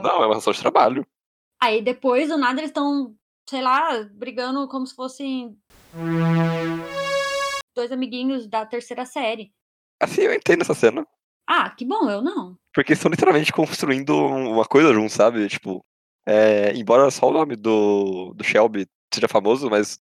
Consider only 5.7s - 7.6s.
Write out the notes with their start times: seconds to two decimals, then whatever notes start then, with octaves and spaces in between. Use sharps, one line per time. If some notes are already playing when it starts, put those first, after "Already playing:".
5.92 E3
6.82 C#5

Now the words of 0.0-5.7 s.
não, é uma relação de trabalho. Aí depois, do nada, eles estão, sei lá, brigando como se fossem